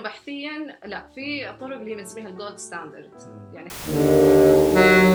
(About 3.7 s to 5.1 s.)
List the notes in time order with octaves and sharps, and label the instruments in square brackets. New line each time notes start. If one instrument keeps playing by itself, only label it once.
[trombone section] D#2 [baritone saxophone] D3
[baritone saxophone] F#3